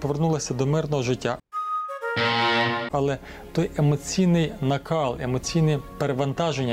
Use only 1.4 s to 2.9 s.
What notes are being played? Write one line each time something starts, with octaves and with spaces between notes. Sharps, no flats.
D#6
C#5
A#4
A#2
F4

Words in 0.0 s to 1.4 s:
повернулася до мирного життя,